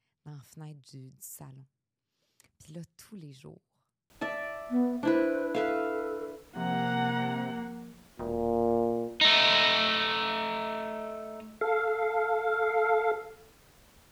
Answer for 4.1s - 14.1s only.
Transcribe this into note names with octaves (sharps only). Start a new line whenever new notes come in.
D5 E5 A5
B3
D4 E4 B4 C5
A4 B4 E5 F5
C3 F3 A#3 F#5 A#5
E1 A#2
A3 D#4
A4 F5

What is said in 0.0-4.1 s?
dans la fenêtre du, du salon. Puis là, tous les jours,